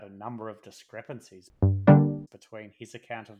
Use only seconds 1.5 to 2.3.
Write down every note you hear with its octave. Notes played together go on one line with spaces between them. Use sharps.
G2
D3 G3 A#3 D4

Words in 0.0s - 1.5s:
a number of discrepancies